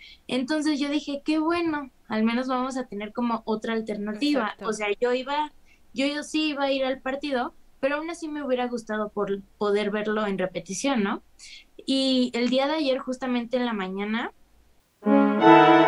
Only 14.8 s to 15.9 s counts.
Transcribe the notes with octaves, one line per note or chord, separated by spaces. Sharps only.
G#3 C#4
D#3 E4 A4 E5 F#5 A5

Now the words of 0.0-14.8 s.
Entonces yo dije, qué bueno, al menos vamos a tener como otra alternativa. O sea, yo iba, yo, yo sí iba a ir al partido, pero aún así me hubiera gustado por poder verlo en repetición, ¿no? Y el día de ayer, justamente en la mañana,